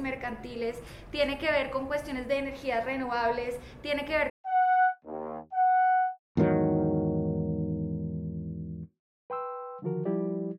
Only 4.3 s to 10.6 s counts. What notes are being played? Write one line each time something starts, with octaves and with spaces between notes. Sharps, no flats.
F#5
D#2
F#5
E2 G#2 D#3 F#3
B4 G5 C6 E6
D3 D#3 F3 F#4 A#4
F3 G3 E4 G4 D5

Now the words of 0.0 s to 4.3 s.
mercantiles, tiene que ver con cuestiones de energías renovables, tiene que ver